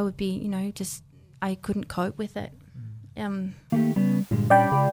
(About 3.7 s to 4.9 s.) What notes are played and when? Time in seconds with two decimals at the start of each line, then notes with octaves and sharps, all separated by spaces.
3.72 D#3 A3 A#3 G4
3.96 C#3 G3 B3
4.31 G2 A#2 D3 G#3
4.50 G3 C#4 D4 D5 G5 B5
4.72 C#3 G#3 F4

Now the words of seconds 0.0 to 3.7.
would be, you know, just, I couldn't cope with it. Um,